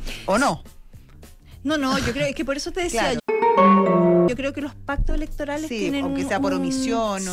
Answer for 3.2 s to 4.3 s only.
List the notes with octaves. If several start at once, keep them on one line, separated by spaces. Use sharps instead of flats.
A4
A#4
G3 C#5
F3 E5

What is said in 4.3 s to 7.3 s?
yo creo que los pactos electorales Sí, tienen aunque un- sea por un- omisión o-